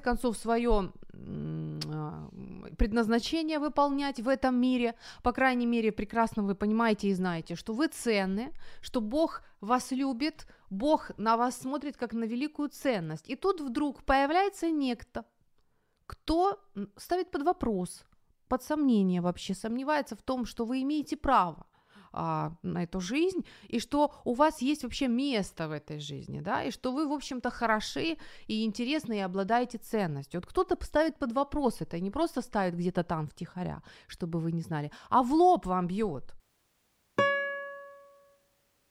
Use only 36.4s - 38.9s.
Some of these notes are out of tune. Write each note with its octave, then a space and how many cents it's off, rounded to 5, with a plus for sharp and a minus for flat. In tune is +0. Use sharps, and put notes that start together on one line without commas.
C#5 +25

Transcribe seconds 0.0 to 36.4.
концов свое а, предназначение выполнять в этом мире. По крайней мере, прекрасно вы понимаете и знаете, что вы ценны, что Бог вас любит, Бог на вас смотрит как на великую ценность. И тут вдруг появляется некто, кто ставит под вопрос, под сомнение вообще, сомневается в том, что вы имеете право а, на эту жизнь, и что у вас есть вообще место в этой жизни, да, и что вы, в общем-то, хороши и интересны, и обладаете ценностью. Вот кто-то ставит под вопрос это, и не просто ставит где-то там втихаря, чтобы вы не знали, а в лоб вам бьет.